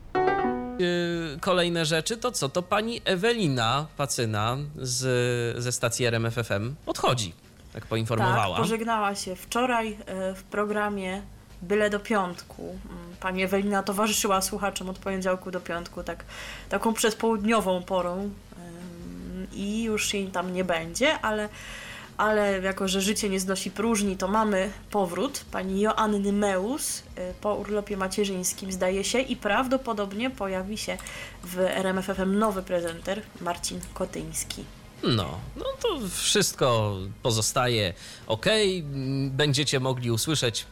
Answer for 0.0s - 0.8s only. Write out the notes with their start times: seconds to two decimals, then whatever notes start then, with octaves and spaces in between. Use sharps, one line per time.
0.15 D3 F#4
0.27 G4
0.38 F#4
0.44 B3